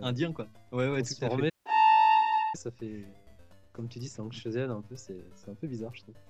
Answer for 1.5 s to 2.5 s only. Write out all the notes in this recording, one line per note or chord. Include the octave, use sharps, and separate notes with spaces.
A5 A#5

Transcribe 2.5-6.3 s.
ça fait. Comme tu dis, c'est anxiogène un peu, c'est c'est un peu bizarre, je trouve.